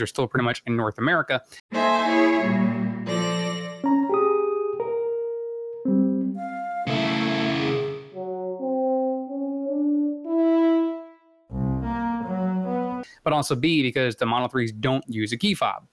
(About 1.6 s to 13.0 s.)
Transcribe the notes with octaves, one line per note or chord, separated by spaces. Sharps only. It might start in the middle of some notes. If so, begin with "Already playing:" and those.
A#3 D#4 A4 C5 E5 G#5
E4 G#4 C#5 E5
A#2 G3 A#3
F3 A4 D5 A#6
C#4 A#5
G4 G#4 D#6
A#4
G3 C4
F5
C#3 A3 E4
G#4
F#3
C4
C#4
D4
E4
C2
A#3
F#3
B3